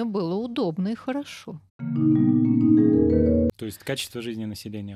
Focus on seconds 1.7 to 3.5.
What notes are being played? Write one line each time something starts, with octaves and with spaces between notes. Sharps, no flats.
C#3 E3 A#3
A#2 D#4
G3 B3
A#2
A#3 C#4
G#2 D#4
E3 G3 C#4 G#4
E2 A#4
D#3 A#3 B4
C#5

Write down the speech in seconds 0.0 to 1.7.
было удобно и хорошо.